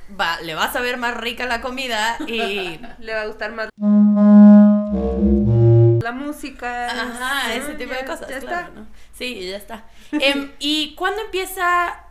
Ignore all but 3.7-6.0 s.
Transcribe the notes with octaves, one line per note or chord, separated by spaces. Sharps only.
G#3
G#3
C2
C#2
A#2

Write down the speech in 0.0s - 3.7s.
va, le va a saber más rica la comida y Le va a gustar más